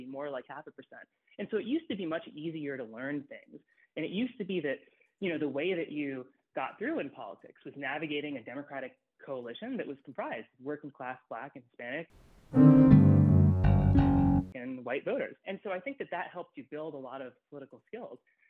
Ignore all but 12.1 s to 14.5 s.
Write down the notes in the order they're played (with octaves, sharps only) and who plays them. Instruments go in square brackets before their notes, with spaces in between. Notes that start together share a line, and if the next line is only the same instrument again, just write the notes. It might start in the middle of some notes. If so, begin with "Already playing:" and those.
[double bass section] D3 D#3 C4
[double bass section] G2 [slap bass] D3 G3 A3
[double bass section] F#2
[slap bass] G1
F#1 E2 C#4